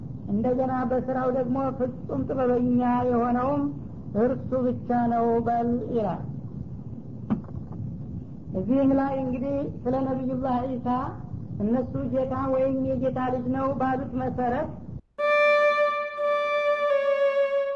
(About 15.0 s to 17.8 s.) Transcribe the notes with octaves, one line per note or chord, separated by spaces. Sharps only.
D5
D5
C#5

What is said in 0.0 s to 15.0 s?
እንደገና በስራው ደግሞ ፍጹም ጥበበኛ የሆነውም እርሱ ብቻ ነው በል ይላል። እዚህም ላይ እንግዲህ ስለ ነቢዩላህ ዒሳ እነሱ ጌታ ወይም የጌታ ልጅ ነው ባሉት መሰረት